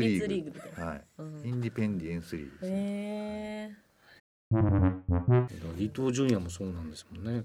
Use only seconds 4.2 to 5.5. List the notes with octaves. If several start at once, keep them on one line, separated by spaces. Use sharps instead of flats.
A2
G#2
G2
F#2
F2
B2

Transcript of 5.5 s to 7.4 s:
伊東純也もそうなんですもんね。